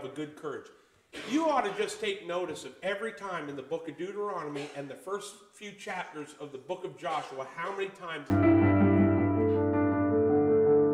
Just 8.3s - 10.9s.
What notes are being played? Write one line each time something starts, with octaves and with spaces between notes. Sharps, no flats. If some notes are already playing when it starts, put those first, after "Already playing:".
Already playing: G2 G3 E4
E4
G2
G3
G3
G2
A3
D4
D4
D4
A3
D3
A3
D3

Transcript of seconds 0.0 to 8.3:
a good courage. You ought to just take notice of every time in the book of Deuteronomy and the first few chapters of the book of Joshua, how many times